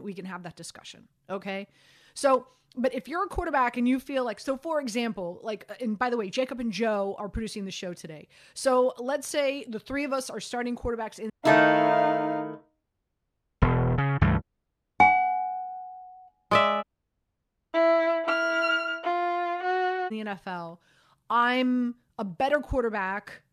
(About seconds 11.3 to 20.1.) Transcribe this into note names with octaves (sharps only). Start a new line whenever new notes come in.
D#3 A3 D#4 E4 F5
E1 B2
C#3
C#2 G2 E3 A3
F#5 G#5
G#3 D5 E5
E4
E4 F6
F4
F#4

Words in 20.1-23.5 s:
the NFL. I'm a better quarterback,